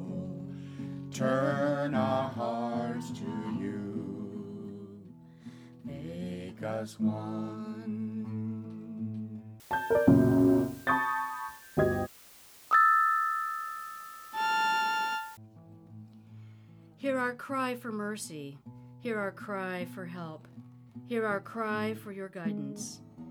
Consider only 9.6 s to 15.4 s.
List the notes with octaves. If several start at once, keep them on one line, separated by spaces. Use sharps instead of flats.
A5 G6
A#4 D5
B1 F#2 A#2 C#3 F#3
A5 B5 C#6 D#6 G6 A6
G1 D2 G4 D#5 G#6
D#6 E6 A6
A5 F6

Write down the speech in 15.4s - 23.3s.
Hear our cry for mercy. Hear our cry for help. Hear our cry for your guidance.